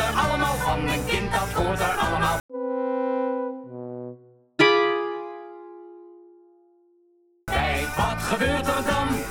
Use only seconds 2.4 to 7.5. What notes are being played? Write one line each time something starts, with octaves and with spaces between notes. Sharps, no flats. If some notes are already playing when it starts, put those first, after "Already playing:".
C4 B4
B2
F4 G#4 B5 D6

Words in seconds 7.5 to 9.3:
bij. Wat gebeurt er dan?